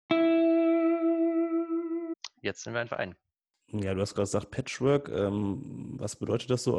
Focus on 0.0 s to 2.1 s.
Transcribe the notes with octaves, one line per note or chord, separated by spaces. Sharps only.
E4